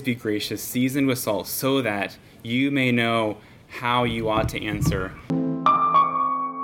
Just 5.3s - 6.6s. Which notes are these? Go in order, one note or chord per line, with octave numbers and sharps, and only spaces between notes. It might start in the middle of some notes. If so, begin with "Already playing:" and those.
Already playing: E3 A3 C4
D6
C#6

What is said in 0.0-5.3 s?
be gracious, seasoned with salt, so that you may know how you ought to answer